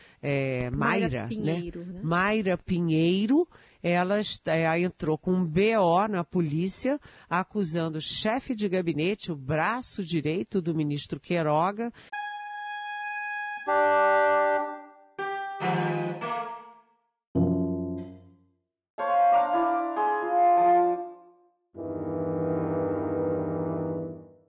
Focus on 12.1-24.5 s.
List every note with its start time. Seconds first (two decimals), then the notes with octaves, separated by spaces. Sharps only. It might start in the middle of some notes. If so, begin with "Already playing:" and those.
12.13 G#5
13.67 D4 G4
15.19 G4
15.60 D#3 F3 G#3
16.21 A3 A#3
17.35 F#2 F3
18.98 C5 C#5 F5 A5
19.32 D4 F5 A#5 D6
19.53 E4 D5
19.96 G#4 C6
20.22 F4
20.57 F3 A5
21.76 E2 G2 D#3 E3